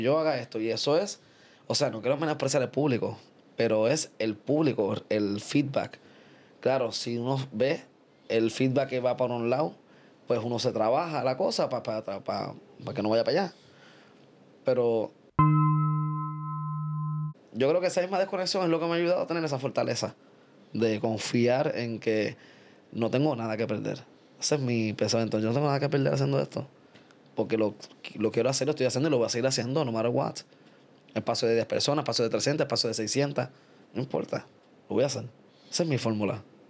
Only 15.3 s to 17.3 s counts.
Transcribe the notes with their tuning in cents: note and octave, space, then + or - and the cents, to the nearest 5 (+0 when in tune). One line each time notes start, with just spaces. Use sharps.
D#3 -35 C6 -25 E6 -25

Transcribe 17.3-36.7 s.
yo creo que esa misma desconexión es lo que me ha ayudado a tener esa fortaleza de confiar en que no tengo nada que perder. Ese es mi pensamiento. Yo no tengo nada que perder haciendo esto. Porque lo, lo quiero hacer, lo estoy haciendo y lo voy a seguir haciendo, no matter what. Espacio de 10 personas, espacio de 300, espacio de 600. No importa. Lo voy a hacer. Esa es mi fórmula.